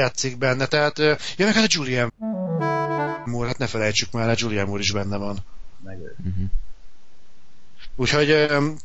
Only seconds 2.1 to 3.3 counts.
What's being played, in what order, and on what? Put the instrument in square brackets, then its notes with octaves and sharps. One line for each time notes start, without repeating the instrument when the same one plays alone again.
[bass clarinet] A3
F#3
E3
[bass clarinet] D3 [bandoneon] E4
[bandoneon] E4
D4
E4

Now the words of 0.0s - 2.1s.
játszik benne, tehát ja, meg hát a Julian